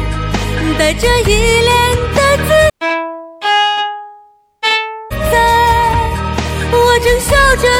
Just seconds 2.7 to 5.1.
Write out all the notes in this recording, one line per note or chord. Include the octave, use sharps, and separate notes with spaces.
E4
G#4
A4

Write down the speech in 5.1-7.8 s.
在。我正笑着